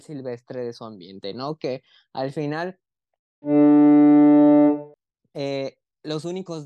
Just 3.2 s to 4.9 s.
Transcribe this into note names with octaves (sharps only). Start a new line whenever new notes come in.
D3 D4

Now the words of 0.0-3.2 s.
silvestre de su ambiente, ¿no? Que al final